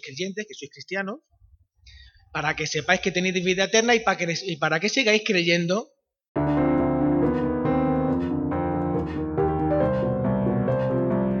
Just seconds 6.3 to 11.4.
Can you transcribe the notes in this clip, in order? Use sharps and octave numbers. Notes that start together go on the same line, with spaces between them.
D2 D4
D4
D3 F3 C4
D2
D3 F3
D#2 B3
D#3
D#2 C4
D#3
F2
D3 F3
F2 C4
D3 F3
D#2
D#3
D#2 G4
G4
D#3
D5
C2 C5
B2
C2
B2
C2 C5
C3 F3
C2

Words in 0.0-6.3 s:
creyentes, que sois cristianos, para que sepáis que tenéis vida eterna y para que, y para que sigáis creyendo